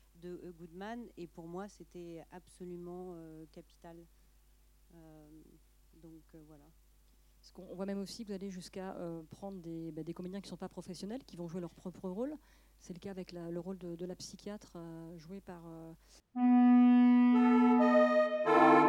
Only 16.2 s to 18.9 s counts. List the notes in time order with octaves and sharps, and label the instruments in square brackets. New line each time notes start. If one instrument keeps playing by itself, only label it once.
[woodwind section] B3
[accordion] A4
D#5
[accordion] D#3 F4 A4 [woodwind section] C4 E4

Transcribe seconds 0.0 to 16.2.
de Goodman. Et pour moi, c'était absolument capital. donc voilà. Parce voit même aussi que vous allez jusqu'à euh, prendre bah, des, comédiens qui ne sont pas professionnels, qui vont jouer leur propre rôle. C'est le cas avec le rôle de, la psychiatre euh, joué par, euh,